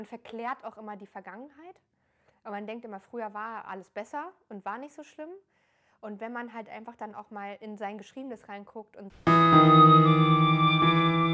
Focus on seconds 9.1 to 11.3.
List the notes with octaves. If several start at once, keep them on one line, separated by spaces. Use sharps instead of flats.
E3 D#6
D#3
D6
E3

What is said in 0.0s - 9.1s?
verklärt auch immer die Vergangenheit. Und man denkt immer, früher war alles besser und war nicht so schlimm. Und wenn man halt einfach dann auch mal in sein Geschriebenes reinguckt und